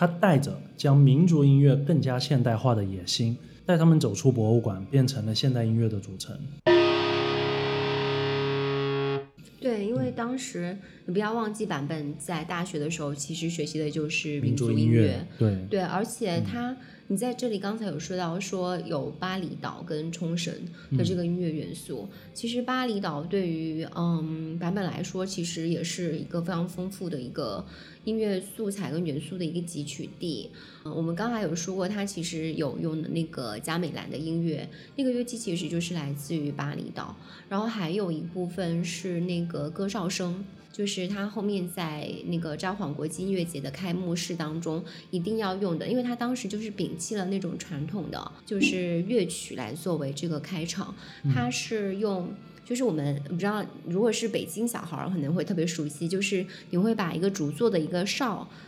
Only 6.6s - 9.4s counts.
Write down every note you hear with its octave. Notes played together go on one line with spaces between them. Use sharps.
C#3 D#4 F4 D#5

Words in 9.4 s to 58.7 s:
对，因为当时你不要忘记，版本在大学的时候其实学习的就是民族音乐。对对，而且他。你在这里刚才有说到说有巴厘岛跟冲绳的这个音乐元素，其实巴厘岛对于嗯版本来说，其实也是一个非常丰富的一个音乐素材跟元素的一个汲取地。嗯，我们刚才有说过，它其实有用的那个加美兰的音乐，那个乐器其实就是来自于巴厘岛，然后还有一部分是那个歌哨声。就是他后面在那个札幌国际音乐节的开幕式当中一定要用的，因为他当时就是摒弃了那种传统的就是乐曲来作为这个开场，他是用。就是我们不知道，如果是北京小孩儿可能会特别熟悉，就是你会把一个竹做的一个哨，